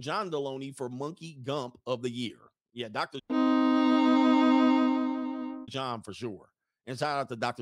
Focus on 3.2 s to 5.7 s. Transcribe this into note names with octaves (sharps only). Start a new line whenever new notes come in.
C4 D#4